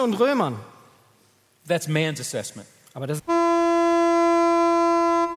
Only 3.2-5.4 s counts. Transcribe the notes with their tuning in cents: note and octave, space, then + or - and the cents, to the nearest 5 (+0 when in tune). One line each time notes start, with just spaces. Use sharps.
E4 +45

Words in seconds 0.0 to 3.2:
und Römern. That's man's assessment. Aber das